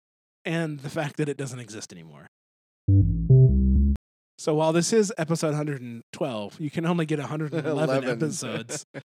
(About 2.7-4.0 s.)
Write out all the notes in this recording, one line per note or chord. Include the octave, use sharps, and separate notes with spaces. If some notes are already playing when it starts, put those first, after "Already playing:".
G2
A1
C3
C2
C#2